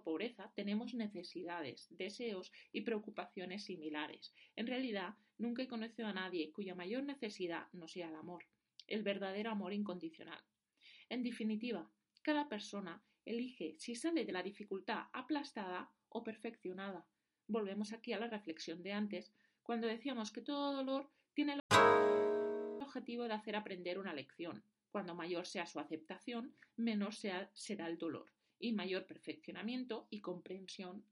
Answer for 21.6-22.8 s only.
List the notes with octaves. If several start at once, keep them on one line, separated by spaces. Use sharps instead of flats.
G#3 A#3 D#4 E4 C#5